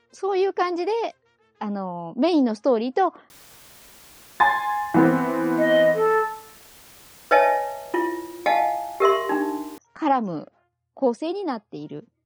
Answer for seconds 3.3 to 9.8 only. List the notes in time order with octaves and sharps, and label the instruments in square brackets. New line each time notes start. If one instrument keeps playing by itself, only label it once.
[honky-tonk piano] G#5 C6 A6
E3 B3 C4
[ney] D#5
A4
[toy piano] B4 C#5 D#5 E5 G#5 A5
E4 F4
D#5 F5 F#5 G#5 A5
G4 A#4 E5 C6
D4 D#4